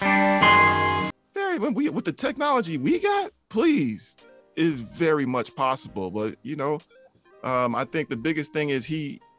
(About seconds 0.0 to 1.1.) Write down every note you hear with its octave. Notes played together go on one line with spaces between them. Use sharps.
G3 D4
F#2 D#3 G#4 C6